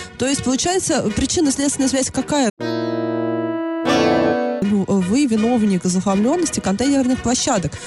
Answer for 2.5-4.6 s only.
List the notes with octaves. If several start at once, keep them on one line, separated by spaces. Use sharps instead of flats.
A#2 D#4 E4
F2 A2 D3 A3 B3 C#4 D5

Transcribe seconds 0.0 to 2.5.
То есть, получается, причинно-следственная связь какая?